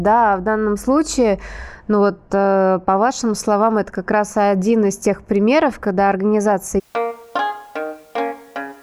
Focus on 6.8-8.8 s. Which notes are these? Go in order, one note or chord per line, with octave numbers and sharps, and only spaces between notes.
A#3
F4
G#4
D#3
A#3 C#4
C#3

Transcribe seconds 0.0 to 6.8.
да, а в данном случае ну вот, э, по вашим словам, это как раз один из тех примеров, когда организация